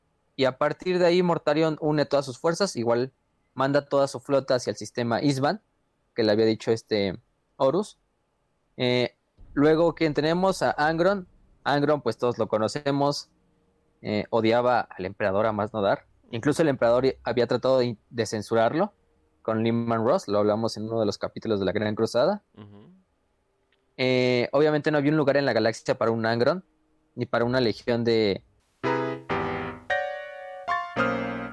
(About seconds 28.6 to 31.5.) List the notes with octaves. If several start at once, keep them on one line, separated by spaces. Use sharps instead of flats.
C3 E4 G#4 B4 A#5
G#1 E2 B3 G4
C#5 D5 F#5 G6 A#6
F5 C6 C#6 A6
B1 A#3 C#4 C5 D#6 F6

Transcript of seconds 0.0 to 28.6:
y a partir de ahí Mortarion une todas sus fuerzas, igual manda toda su flota hacia el sistema Isban, que le había dicho este Horus. Eh, luego quien tenemos a Angron, Angron pues todos lo conocemos, eh, odiaba al emperador a más no dar. Incluso el emperador había tratado de, censurarlo con Lehman Ross, lo hablamos en uno de los capítulos de la Gran Cruzada. Eh, obviamente no había un lugar en la galaxia para un Angron, ni para una legión de